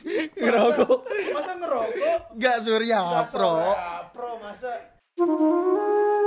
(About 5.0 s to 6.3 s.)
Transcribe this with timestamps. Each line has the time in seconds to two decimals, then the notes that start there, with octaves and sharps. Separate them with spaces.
5.18 F4
5.27 D#4
5.39 D#4
5.51 F4
5.63 F#4
5.75 G#4